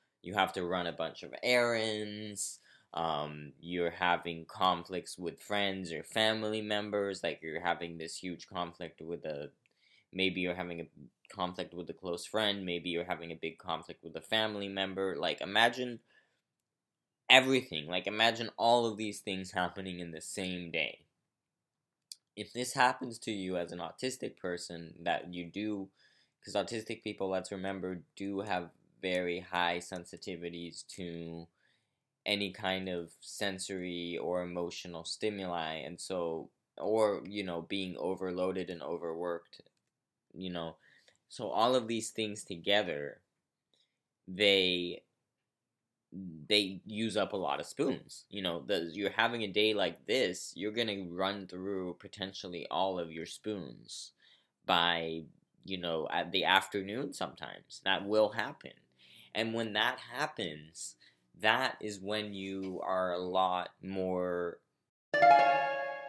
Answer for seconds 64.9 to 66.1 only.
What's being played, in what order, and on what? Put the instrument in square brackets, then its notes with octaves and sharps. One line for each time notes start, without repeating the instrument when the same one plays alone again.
[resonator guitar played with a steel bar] D5
F5
G#5
C#5